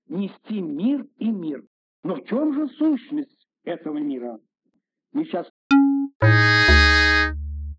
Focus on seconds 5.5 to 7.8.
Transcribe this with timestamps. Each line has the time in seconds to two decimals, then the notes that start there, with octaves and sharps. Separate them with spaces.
5.71 C#4
6.22 A2 D#4 G#4
6.68 D2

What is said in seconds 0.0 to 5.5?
нести мир и мир. Но в чем же сущность этого мира? Мы сейчас